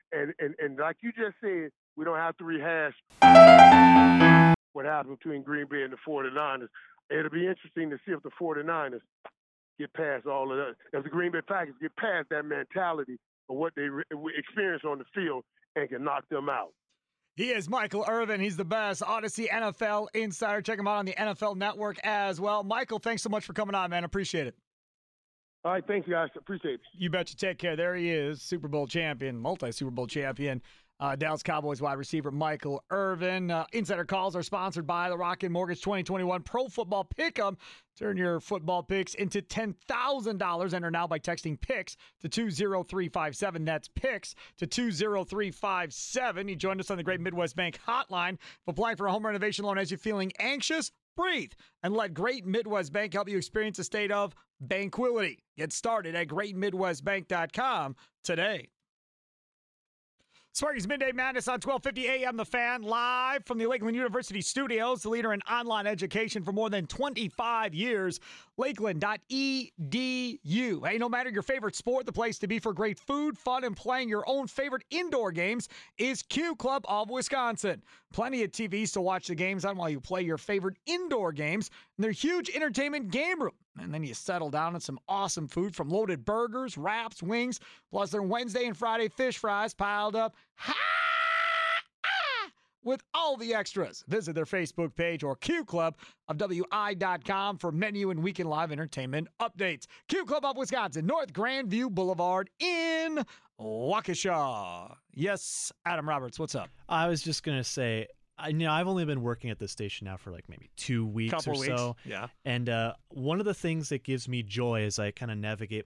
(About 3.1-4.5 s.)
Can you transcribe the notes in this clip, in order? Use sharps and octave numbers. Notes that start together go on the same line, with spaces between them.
F2 G5
E5
F2 F5
G5
F2 A5
F2
E3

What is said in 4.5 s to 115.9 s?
what happened between Green Bay and the 49ers. It'll be interesting to see if the 49ers get past all of that. If the Green Bay Packers get past that mentality of what they re- experience on the field and can knock them out. He is Michael Irvin. He's the best Audacy NFL insider. Check him out on the NFL Network as well. Michael, thanks so much for coming on, man. Appreciate it. All right, thanks, guys. Appreciate it. You betcha. Take care. There he is, Super Bowl champion, multi Super Bowl champion. Uh, Dallas Cowboys wide receiver Michael Irvin. Uh, Insider calls are sponsored by the Rocket Mortgage 2021 Pro Football Pick'em. Turn your football picks into $10,000. Enter now by texting PICks to 20357. That's PICks to 20357. He joined us on the Great Midwest Bank hotline. If applying for a home renovation loan as you're feeling anxious, breathe and let Great Midwest Bank help you experience a state of banquility. Get started at greatmidwestbank.com today. Sparky's Midday Madness on 1250 AM The Fan, live from the Lakeland University studios, the leader in online education for more than 25 years. Lakeland.edu. Hey, no matter your favorite sport, the place to be for great food, fun, and playing your own favorite indoor games is Q Club of Wisconsin. Plenty of TVs to watch the games on while you play your favorite indoor games, and their huge entertainment game room. And then you settle down on some awesome food from loaded burgers, wraps, wings, plus their Wednesday and Friday fish fries piled up. Ah! With all the extras. Visit their Facebook page or Q Club of WI.com for menu and weekend live entertainment updates. Q Club of Wisconsin, North Grandview Boulevard in Waukesha. Yes, Adam Roberts, what's up? I was just gonna say, I you know I've only been working at this station now for like maybe two weeks Couple or weeks, so. yeah. And uh, one of the things that gives me joy as I kind of navigate